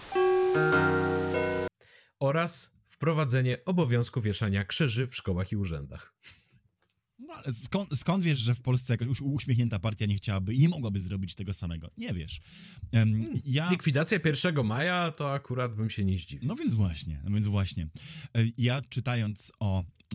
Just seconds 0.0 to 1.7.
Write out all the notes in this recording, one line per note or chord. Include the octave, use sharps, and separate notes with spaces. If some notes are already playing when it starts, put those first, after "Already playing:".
F#4 G5
D#3
F#2 D#3
B4 D#5